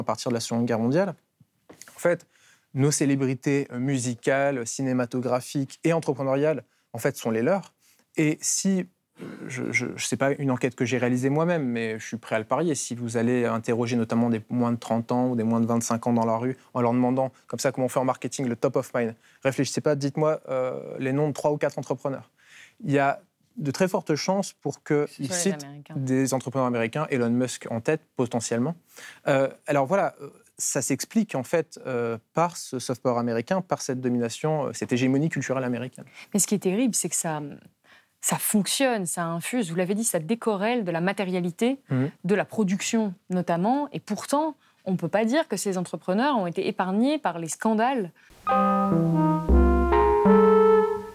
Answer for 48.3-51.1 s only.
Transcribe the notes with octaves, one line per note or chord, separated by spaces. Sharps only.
G3 C5 G5 D#6
E3
D#4
C2 G3 B3 F4
G#4 A#5 C6
G3 A4